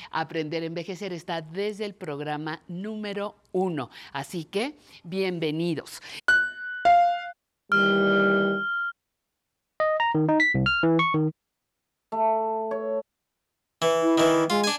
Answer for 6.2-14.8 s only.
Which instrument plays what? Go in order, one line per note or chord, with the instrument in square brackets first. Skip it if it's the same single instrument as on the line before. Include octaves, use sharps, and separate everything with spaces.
[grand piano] F#6
F5
[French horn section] D#2 E3 G3 [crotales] F6
[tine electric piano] D#5
A#5
D#3
D#4
B6
C2
F6
E3
C#6
D#3
[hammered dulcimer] A3
C#5
[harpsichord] E3
[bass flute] E4
[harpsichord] D#3 E3
[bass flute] G#3 [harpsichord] F4
[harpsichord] D4 G#5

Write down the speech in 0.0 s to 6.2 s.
Aprender a Envejecer está desde el programa número uno. Así que, bienvenidos.